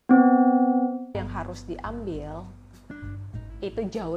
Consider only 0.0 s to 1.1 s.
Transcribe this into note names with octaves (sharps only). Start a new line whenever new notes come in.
B3 C4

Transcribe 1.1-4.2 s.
yang harus diambil, itu jauh